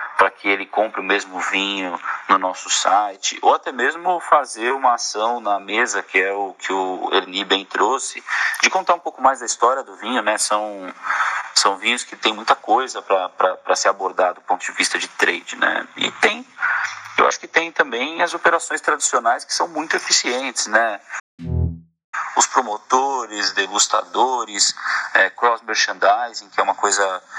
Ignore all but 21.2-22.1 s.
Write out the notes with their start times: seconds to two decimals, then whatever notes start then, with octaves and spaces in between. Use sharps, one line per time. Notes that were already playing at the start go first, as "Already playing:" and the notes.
21.41 E2 B2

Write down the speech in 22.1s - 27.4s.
Os promotores, degustadores, é, cross merchandising, que é uma coisa